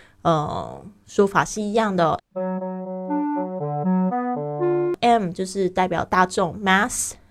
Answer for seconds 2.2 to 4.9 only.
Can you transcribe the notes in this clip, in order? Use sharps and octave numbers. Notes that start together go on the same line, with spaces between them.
F#3
F#3
F#3
D4
F#3
D3
F#3
B3
D3
F4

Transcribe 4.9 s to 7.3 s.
M 就是代表大众 mass，